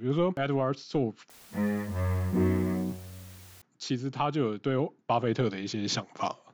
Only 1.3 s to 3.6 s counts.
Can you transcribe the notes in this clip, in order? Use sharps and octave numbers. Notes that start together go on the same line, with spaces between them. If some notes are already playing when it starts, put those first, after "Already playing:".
G#2
F#2
F#2 F#3 B3 D#4 F#4